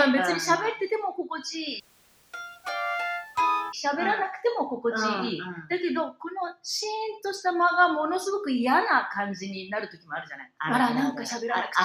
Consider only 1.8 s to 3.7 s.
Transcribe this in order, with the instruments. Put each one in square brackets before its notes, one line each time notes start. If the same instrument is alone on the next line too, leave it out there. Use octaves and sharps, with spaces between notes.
[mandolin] F5
[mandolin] D5 G5 D6 [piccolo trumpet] F5
[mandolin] A5
[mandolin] E4 G#4 A4 [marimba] B5 [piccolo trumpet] D#6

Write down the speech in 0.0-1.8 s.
うん別に喋ってても心地いい。